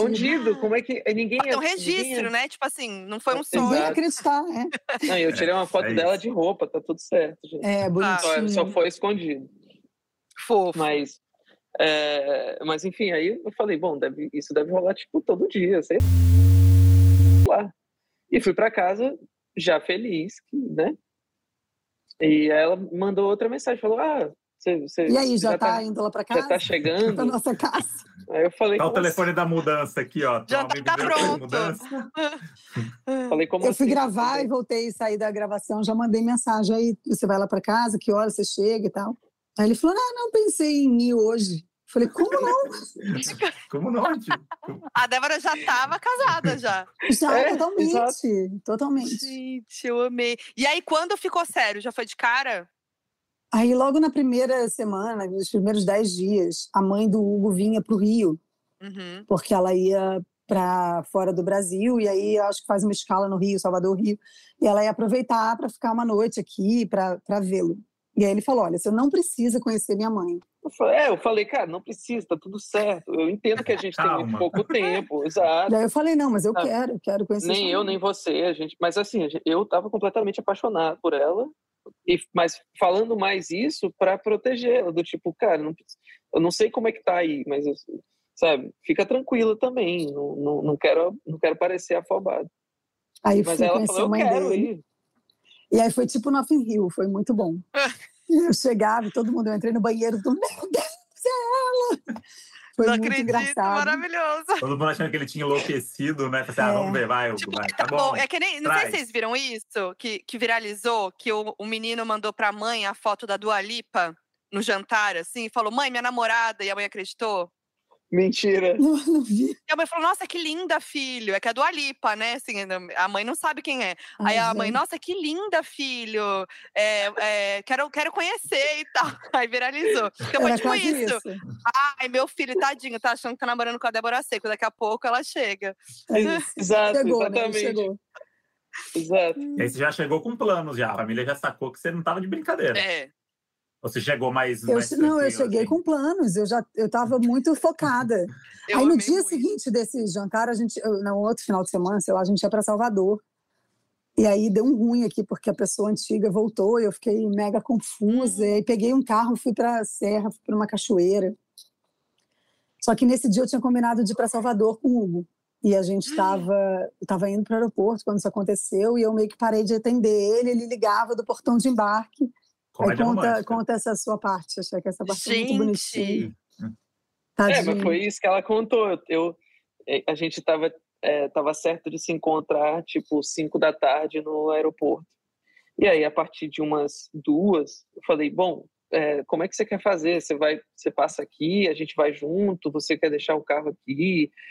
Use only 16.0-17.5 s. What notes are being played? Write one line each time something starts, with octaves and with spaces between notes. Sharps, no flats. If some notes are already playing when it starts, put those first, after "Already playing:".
Already playing: F2
F#2
F#2